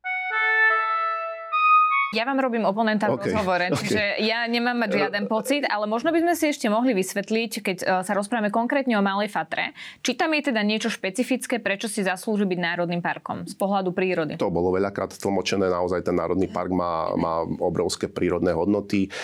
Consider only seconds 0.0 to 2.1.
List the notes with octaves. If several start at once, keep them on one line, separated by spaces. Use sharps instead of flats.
F#5
A4
E5
D#6
C#6